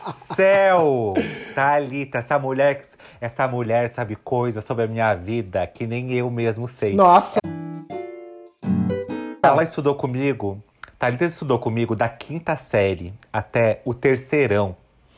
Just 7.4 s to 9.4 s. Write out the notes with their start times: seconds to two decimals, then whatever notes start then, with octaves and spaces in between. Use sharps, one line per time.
7.44 E3 D4 E4
7.90 F4 F#4 A4 D5 F5
8.63 G2 B2 D3 F#3 A3
8.89 G4 B4
9.08 B3 C#4 D#4 F#4 A4